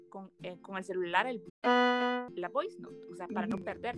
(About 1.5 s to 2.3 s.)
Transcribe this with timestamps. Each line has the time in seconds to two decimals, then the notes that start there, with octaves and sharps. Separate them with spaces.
1.64 B3